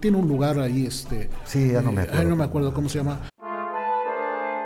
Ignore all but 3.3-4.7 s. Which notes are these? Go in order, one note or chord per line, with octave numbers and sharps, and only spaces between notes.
G#3 A3 F4
B4 A5
A3 D4 G#4 A#4 C5 A5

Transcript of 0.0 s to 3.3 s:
tiene un lugar ahí, este. Sí, ya no me acuerdo. Eh, no me acuerdo cómo se llama.